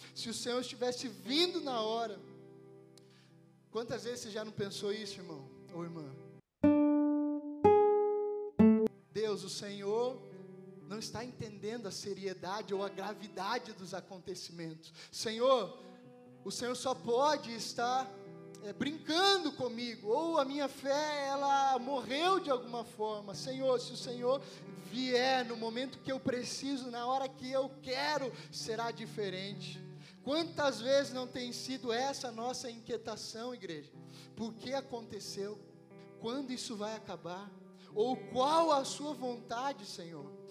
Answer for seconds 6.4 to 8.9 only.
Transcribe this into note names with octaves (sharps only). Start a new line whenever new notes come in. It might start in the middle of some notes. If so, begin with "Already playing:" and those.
D4
G#4
A3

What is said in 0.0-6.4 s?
Se o Senhor estivesse vindo na hora. Quantas vezes você já não pensou isso, irmão ou irmã?